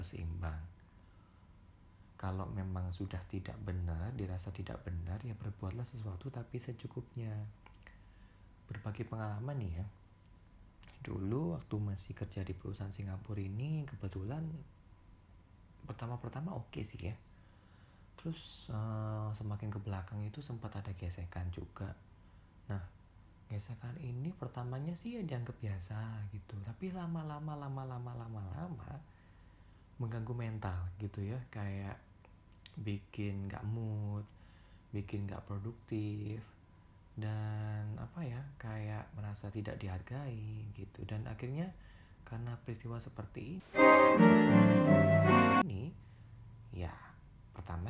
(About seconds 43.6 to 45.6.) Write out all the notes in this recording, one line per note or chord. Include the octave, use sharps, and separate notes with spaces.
C#4 D#4 G4 C5
E3 F#3 A3 D4 A#4
A2 F#3 C4 D4
G2 D#3 F#3 E5
A#3 C4 D4 F#4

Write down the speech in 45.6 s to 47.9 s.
ini ya pertama